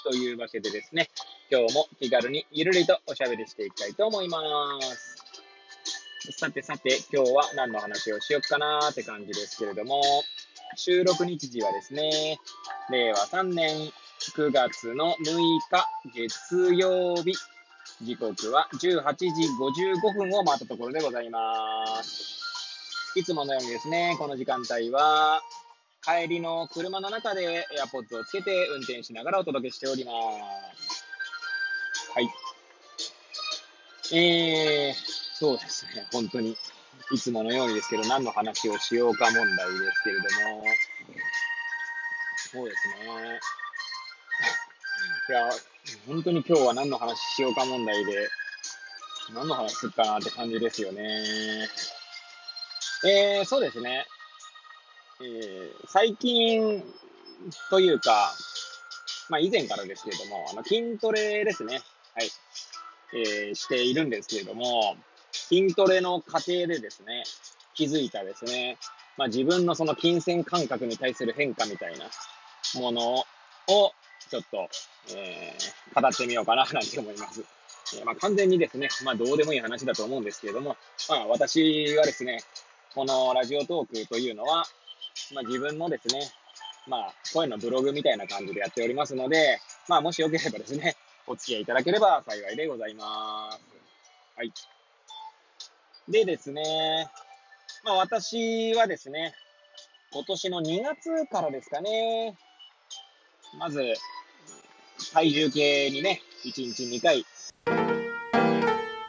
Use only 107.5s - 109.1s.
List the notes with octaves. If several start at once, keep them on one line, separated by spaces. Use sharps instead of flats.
E3 G3 A#3 A#4
A4
A#4
E3 G3 A#3 G4
A#4
A4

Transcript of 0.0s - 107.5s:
というわけでですね、今日も気軽にゆるりとおしゃべりしていきたいと思います。さてさて、今日は何の話をしよっかなーって感じですけれども、収録日時はですね、令和3年 9月の6 日月曜日、時刻は18時 55分を回ったところでございます。いつものようにですね、この時間帯は、帰りの車の中で AirPods をつけて運転しながらお届けしておりま す。はい。えー、そうですね、本当に、いつものようにですけど、何の話をしようか問題ですけれども、そうですね。いや、本当に今日は何の話しようか問題で、何の話するかなって感じですよね。えー、そうですね。えー、最近というか、まあ以前からですけれども、あの筋トレですね。はい。えー、しているんですけれども、筋トレの過程でですね、気づいたですね、まあ自分のその金銭感覚に対する変化みたいなものを、ちょっと、えー、語ってみようかな、なんて思います。えー、まあ完全にですね、まあどうでもいい話だと思うんですけれども、まあ私はですね、このラジオトークというのは、まあ自分のですね、まあ声のブログみたいな感じでやっておりますので、まあもしよければですね、お付き合いいただければ幸いでございます。はい。でですね、まあ私はですね、今年の2月からですかね、まず、体重計にね、1日2回